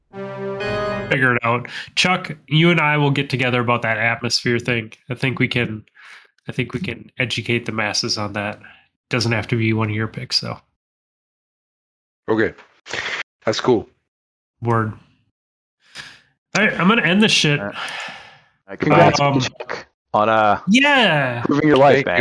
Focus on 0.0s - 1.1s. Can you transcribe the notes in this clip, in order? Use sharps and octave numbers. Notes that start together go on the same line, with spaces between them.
C3 G3
G#1 B2 G#3 G#4 D#5 F#6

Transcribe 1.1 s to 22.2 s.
figure it out. Chuck, you and I will get together about that atmosphere thing. I think we can. I think we can educate the masses on that. Doesn't have to be one of your picks, though. Okay, that's cool. Word. All right, I'm gonna end this shit. All Uh, congrats, Um, Chuck, on uh, Yeah, improving your life, Thank man.